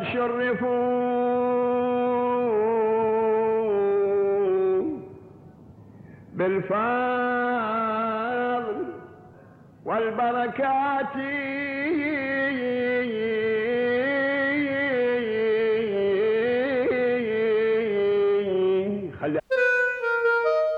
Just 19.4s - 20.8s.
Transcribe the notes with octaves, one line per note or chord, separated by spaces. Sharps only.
C5
B4
A#4
A#4
D#5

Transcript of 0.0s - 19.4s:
شرفوا بالفضل والبركات. خلي